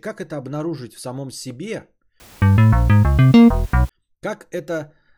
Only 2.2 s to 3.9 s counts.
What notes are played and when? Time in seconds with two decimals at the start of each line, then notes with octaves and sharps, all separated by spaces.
2.42 G2
2.58 A2
2.72 A#1
2.90 G#2
3.05 C#2
3.19 C3
3.34 A#3
3.50 E1
3.73 B1